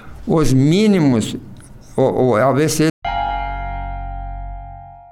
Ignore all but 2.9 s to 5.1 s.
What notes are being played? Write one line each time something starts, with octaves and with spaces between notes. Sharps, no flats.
F#1 C#3 F5 G5 G#5 A#5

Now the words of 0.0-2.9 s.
os mínimos, o, o AVC